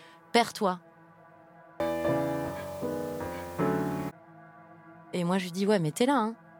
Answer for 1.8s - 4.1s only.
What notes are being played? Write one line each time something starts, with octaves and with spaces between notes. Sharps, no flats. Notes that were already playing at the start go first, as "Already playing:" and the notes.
Already playing: E2 D5
C#3 E3 D5
F#2
D#3 G#3 B3
F2
D3 F#3 A3 C#4